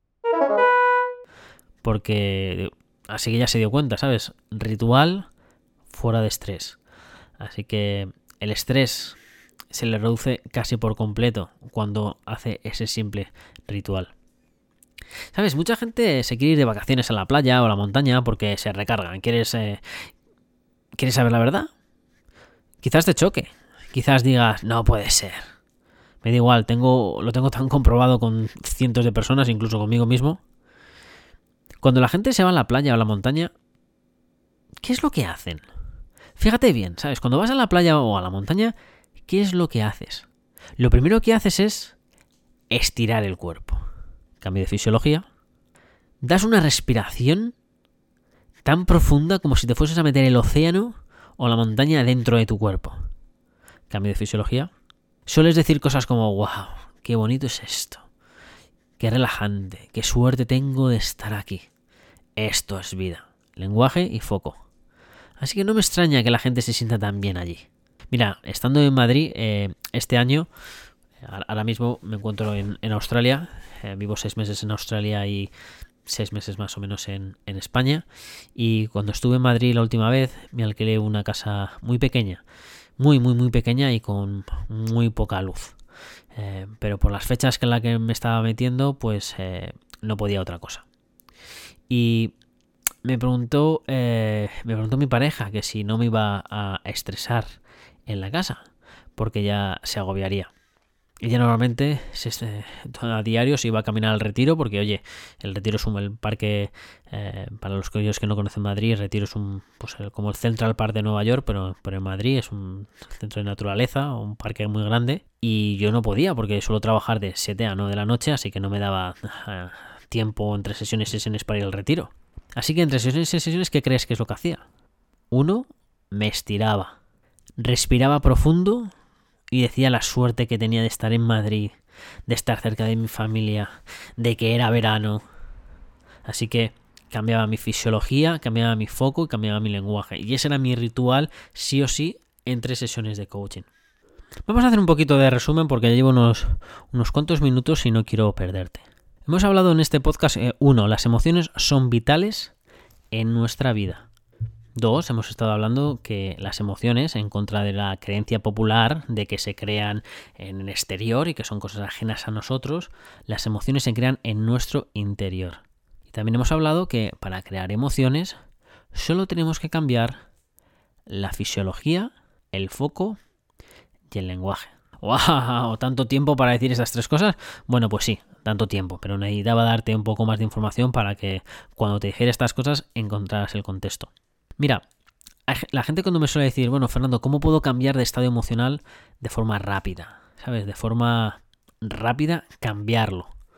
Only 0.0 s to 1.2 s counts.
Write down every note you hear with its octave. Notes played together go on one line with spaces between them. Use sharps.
A#4
E4
C#4
G#3
B4